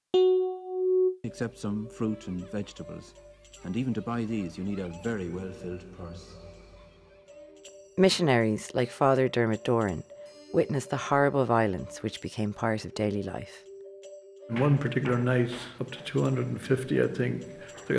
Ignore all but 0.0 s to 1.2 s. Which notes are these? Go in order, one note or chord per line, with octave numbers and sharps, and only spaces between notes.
F#4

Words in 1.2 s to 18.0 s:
except some fruit and vegetables. And even to buy these, you need a very well filled purse. Missionaries like Father Dermot Doran witnessed the horrible violence which became part of daily life. One particular night, up to 250, I think, they